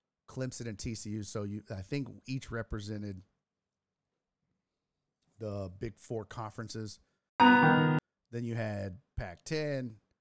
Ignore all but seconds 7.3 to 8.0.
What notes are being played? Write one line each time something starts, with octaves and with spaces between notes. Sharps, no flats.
B3 A#5
D#3